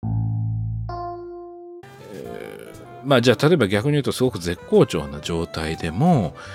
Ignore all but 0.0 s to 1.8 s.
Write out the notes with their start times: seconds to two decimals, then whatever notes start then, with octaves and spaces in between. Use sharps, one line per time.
0.03 A1
0.89 F4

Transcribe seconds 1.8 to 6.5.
えー、まあじゃあ例えば逆に言うとすごく絶好調な状態でも